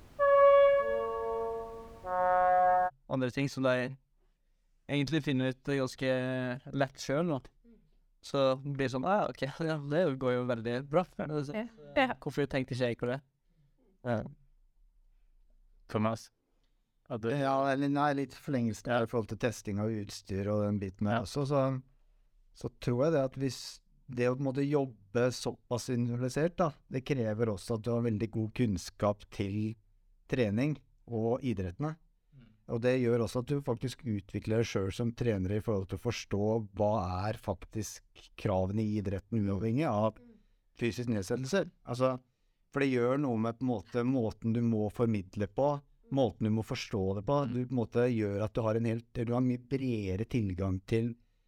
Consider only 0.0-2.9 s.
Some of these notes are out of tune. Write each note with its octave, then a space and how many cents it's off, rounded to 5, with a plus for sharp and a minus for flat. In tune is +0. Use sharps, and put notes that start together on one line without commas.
C#5 +20
A#3 -40
F#3 -30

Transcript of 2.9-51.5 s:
andre ting som de egentlig finner ut ganske lett sjøl, da. Så det blir sånn ah, OK, ja, det går jo veldig bra. Ja. Hvorfor tenkte ikke jeg på det? Ja. Thomas? Ja, eller nei, litt forlengelse ja. i forhold til testing av utstyr og den biten der ja. også, så, så tror jeg det at hvis det å på en måte jobbe såpass individualisert, da, det krever også at du har veldig god kunnskap til trening og idrettene. Mm. Og det gjør også at du faktisk utvikler deg sjøl som trener i forhold til å forstå hva er faktisk kravene i idretten, uavhengig av fysisk nedsettelse. Altså, for det gjør noe med på en måte måten du må formidle på, måten du må forstå det på. Du på måte gjør at du har en helt, du har mye bredere tilgang til,